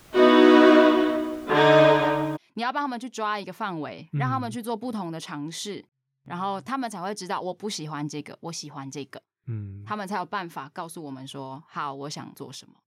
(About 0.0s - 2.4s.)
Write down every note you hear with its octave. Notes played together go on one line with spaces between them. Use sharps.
B3 D#4 E4 F#4
D3 D#4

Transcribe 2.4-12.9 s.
你要帮他们去抓一个范围，让他们去做不同的尝试，然后他们才会知道我不喜欢这个，我喜欢这个。嗯，他们才有办法告诉我们说，好，我想做什么。